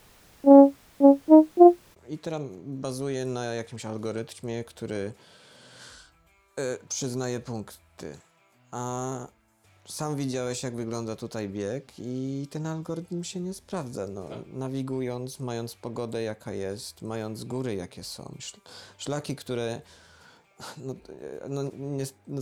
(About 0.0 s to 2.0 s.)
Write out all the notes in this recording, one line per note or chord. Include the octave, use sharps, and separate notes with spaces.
C#4
C#4
D#4
F4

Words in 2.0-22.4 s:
ITRA bazuje na jakimś algorytmie, który y, przyznaje punkty. A sam widziałeś, jak wygląda tutaj bieg i ten algorytm się nie sprawdza. No, tak. Nawigując, mając pogodę jaka jest, mając góry jakie są, szlaki, które no, no, nie, no